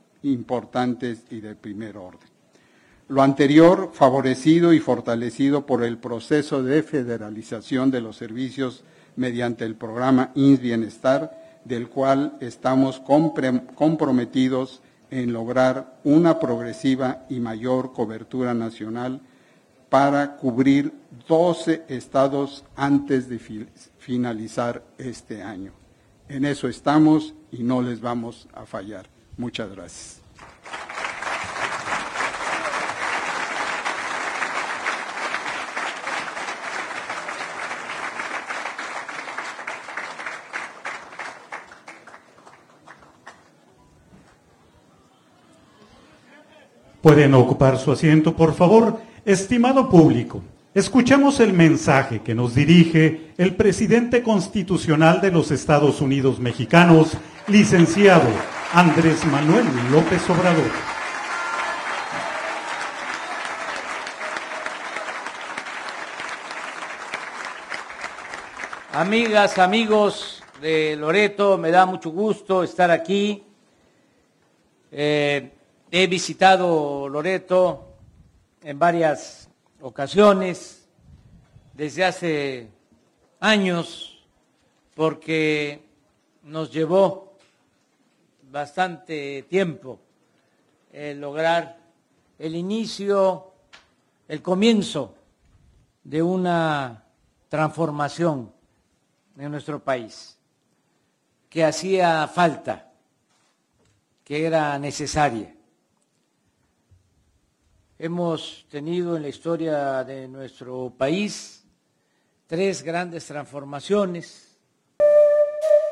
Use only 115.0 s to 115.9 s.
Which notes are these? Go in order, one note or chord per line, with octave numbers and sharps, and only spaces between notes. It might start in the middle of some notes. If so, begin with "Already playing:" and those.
Already playing: D5
D#5
D5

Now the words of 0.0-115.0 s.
importantes y de primer orden. Lo anterior, favorecido y fortalecido por el proceso de federalización de los servicios mediante el programa INS Bienestar, del cual estamos comprometidos en lograr una progresiva y mayor cobertura nacional para cubrir 12 estados antes de finalizar este año. En eso estamos y no les vamos a fallar. Muchas gracias. Pueden ocupar su asiento, por favor. Estimado público, escuchemos el mensaje que nos dirige el presidente constitucional de los Estados Unidos mexicanos, licenciado Andrés Manuel López Obrador. Amigas, amigos de Loreto, me da mucho gusto estar aquí. Eh, He visitado Loreto en varias ocasiones desde hace años porque nos llevó bastante tiempo lograr el inicio, el comienzo de una transformación en nuestro país que hacía falta, que era necesaria. Hemos tenido en la historia de nuestro país tres grandes transformaciones,